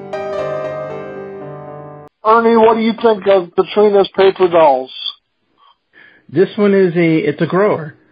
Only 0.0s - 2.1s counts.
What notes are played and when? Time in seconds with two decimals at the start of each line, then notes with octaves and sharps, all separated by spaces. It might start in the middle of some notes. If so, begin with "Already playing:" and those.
Already playing: D3 G3 F#5
0.13 G3 D#5 G5
0.33 D5
0.38 D3 C5 D#5
0.64 D3 C5 D#5
0.89 G3 A4 C5
1.15 G3
1.41 D3
1.68 D3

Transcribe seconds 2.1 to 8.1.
Ernie, what do you think of Katrina's Paper Dolls? This one is a it's a grower.